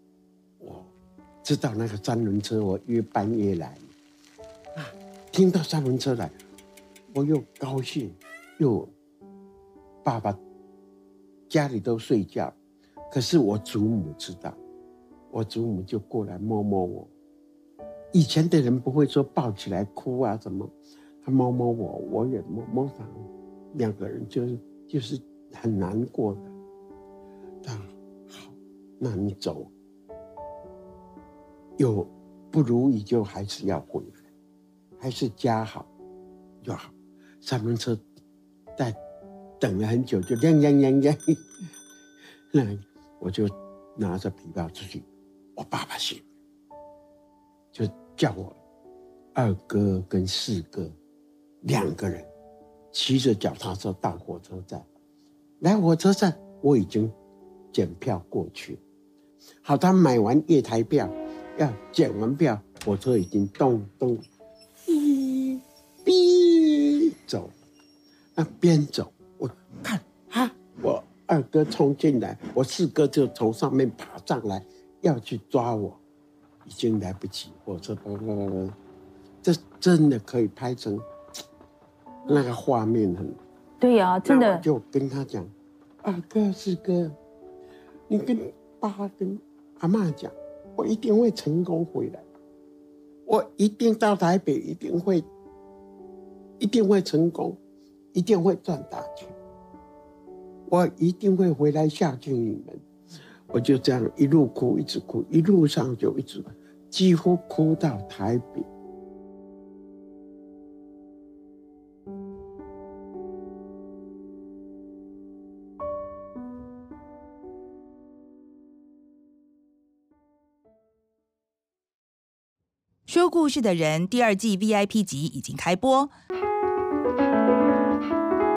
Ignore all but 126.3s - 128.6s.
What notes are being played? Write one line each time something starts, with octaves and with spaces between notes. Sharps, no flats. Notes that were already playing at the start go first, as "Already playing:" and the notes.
Already playing: F#4
G#4
F#4
F#4
D4
B3
C#4
A3
B3
D4
C#4
D4
E4
F#4
G#4